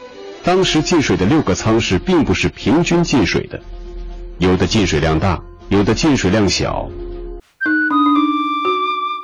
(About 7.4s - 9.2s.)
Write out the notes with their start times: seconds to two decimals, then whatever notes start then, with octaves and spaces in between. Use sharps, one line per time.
7.61 G6
7.66 D#4 F#6
7.90 D4 D#6
8.06 D4
8.15 D#4 D6
8.65 F#4